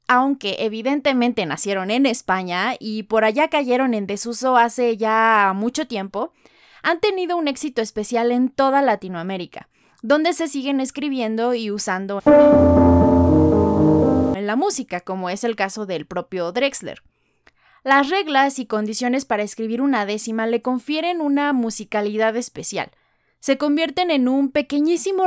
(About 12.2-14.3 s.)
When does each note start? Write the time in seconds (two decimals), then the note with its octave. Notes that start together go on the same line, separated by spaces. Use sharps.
12.26 C4 D4 D5
12.52 F2
12.76 F2
13.01 F2
13.26 D#3
13.52 G#3
13.77 D#3
14.02 C4